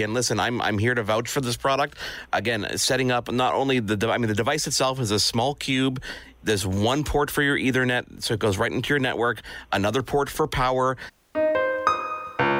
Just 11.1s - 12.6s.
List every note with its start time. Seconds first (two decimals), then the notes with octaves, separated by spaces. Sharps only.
11.35 D#4
11.55 C5
11.87 D#6
12.39 C#2